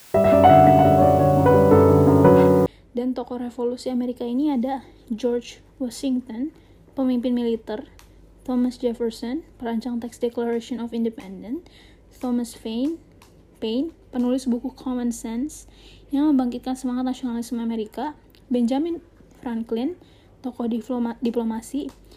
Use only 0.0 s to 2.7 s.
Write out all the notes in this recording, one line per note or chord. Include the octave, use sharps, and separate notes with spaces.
G3 E5
E5
F#2 D5
F#5
D3 E5
F#2 E5
F#5
G3 E5
C#5
F#2 D5
D3 C#5
F#2
B4
G3
F#2 A4
D3
F#2
F#3 B4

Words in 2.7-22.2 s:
Dan tokoh revolusi Amerika ini ada George Washington, pemimpin militer, Thomas Jefferson, perancang teks Declaration of Independence, Thomas Paine, Paine, penulis buku Common Sense yang membangkitkan semangat nasionalisme Amerika, Benjamin Franklin, tokoh diploma, diplomasi,